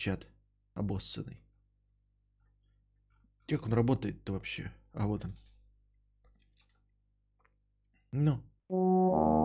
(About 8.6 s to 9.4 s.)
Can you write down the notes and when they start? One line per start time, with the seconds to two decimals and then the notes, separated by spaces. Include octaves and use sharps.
8.71 F#3
9.11 D#2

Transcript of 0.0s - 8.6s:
чат обоссанный? Как он работает-то вообще? А вот он. Ну,